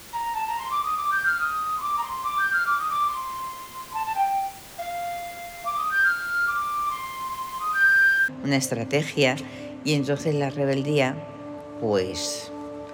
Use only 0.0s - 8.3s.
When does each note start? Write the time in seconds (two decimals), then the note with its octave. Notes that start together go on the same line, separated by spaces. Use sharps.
0.13 A#5
0.34 A5
0.47 A#5
0.59 C6
0.71 D6
0.83 D#6
0.97 D6
1.12 G6
1.25 F6
1.39 D#6
1.78 C6
1.82 D6
1.97 A#5
2.03 C6
2.24 D6
2.39 G6
2.53 F6
2.66 D6
2.78 D#6
2.90 D6
3.08 C6
3.94 A5
4.06 A5
4.15 G5
4.78 F5
5.65 D6
5.77 D#6
5.91 G6
6.05 F6
6.47 D6
6.89 C6
7.32 C6
7.46 C6
7.60 D#6
7.74 G6